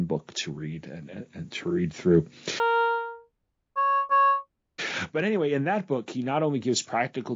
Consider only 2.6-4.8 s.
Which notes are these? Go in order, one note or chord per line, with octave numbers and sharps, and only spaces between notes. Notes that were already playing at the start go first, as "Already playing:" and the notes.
Already playing: A#4
C#5
C#5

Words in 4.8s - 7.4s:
But anyway, in that book, he not only gives practical